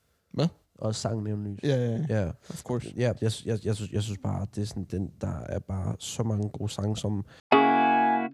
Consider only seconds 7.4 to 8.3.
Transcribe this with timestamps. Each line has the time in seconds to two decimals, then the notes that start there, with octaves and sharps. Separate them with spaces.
7.52 C#3 A#3 E4 F#4 G#5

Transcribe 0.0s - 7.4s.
Hvad? Også sang Neonlys. Ja, ja, ja. Of course. ja jeg, jeg, jeg, synes, jeg synes bare, det er sådan, den, der er bare så mange gode sange, som,